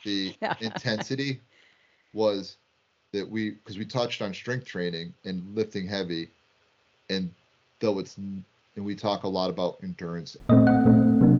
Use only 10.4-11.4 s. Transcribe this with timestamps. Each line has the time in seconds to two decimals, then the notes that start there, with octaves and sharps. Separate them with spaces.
10.49 A#2 A3 C4 D#5
10.67 F#5
10.85 A#2 A3 C4
11.21 C3 F#3 A#3 D4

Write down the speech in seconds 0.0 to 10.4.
the intensity was that we because we touched on strength training and lifting heavy, and though it's and we talk a lot about endurance